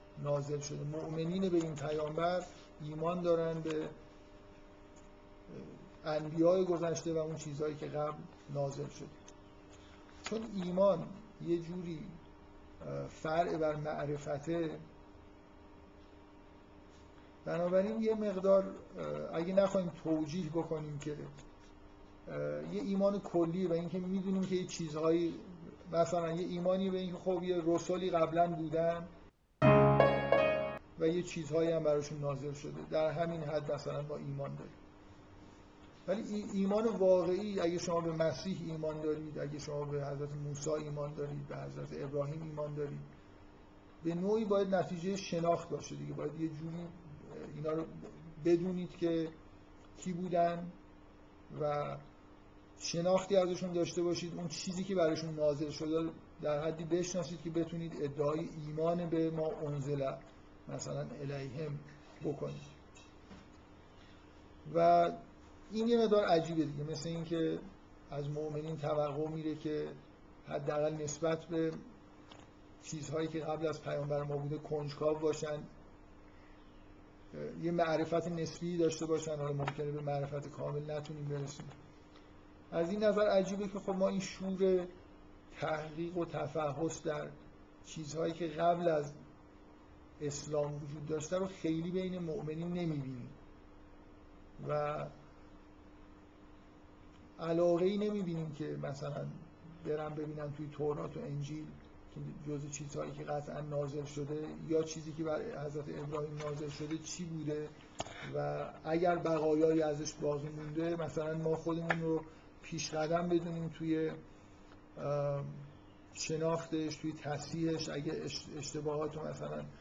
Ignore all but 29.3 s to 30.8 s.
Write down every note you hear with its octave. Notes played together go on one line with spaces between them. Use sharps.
C#2 C#3 G#3 D#5
C#5
C#5
D#5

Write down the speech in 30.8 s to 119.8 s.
و یه چیزهایی هم براشون نازل شده. در همین حد مثلا ما ایمان داریم. ولی ایمان واقعی اگه شما به مسیح ایمان دارید اگه شما به حضرت موسی ایمان دارید به حضرت ابراهیم ایمان دارید به نوعی باید نتیجه شناخت باشه دیگه. باید یه جوری اینا رو بدونید که کی بودن و شناختی ازشون داشته باشید. اون چیزی که براشون نازل شده در حدی بشناسید که بتونید ادعای ایمان به ما انزل مثلا الیهم بکنید. و این یه مدار عجیبه دیگه. مثل اینکه از مؤمنین توقع میره که حداقل نسبت به چیزهایی که قبل از پیامبر ما بوده کنجکاو باشن یه معرفت نسبی داشته باشن. حالا ممکنه به معرفت کامل نتونیم برسیم. از این نظر عجیبه که خب ما این شور تحقیق و تفحص در چیزهایی که قبل از اسلام وجود داشته رو خیلی بین مؤمنین نمی‌بینیم. و علاقه ای نمی‌بینیم که مثلا برم ببینم توی تورات و انجیل که جز چیزهایی که قطعا نازل شده یا چیزی که بر حضرت ابراهیم نازل شده چی بوده و اگر بقایایی ازش باقی مونده مثلا ما خودمون رو پیش قدم بدونیم توی شناختش توی تصحیحش اگه اشتباهات و مثلا